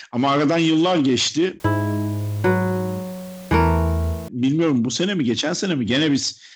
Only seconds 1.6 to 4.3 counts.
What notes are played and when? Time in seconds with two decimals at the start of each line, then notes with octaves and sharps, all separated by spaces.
1.64 G#2 E4
2.44 F#3 B4
3.51 E2 E3 A3 A#4